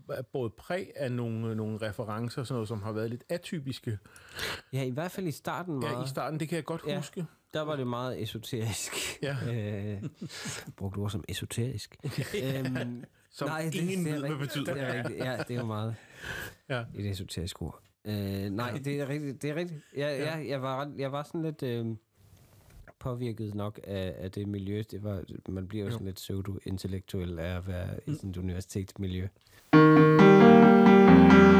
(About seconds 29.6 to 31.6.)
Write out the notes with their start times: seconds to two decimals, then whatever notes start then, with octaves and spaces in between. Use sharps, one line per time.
29.73 D#3
29.96 D#3
30.19 G3
30.40 A#3
30.62 G3
30.86 G3
31.08 F2
31.30 G3